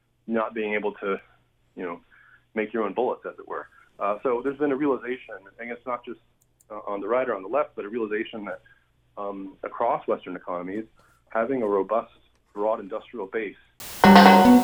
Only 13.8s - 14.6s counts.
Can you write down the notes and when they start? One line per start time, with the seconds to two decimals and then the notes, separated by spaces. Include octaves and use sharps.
14.04 F#3 G3
14.15 F3
14.26 F#3
14.45 B3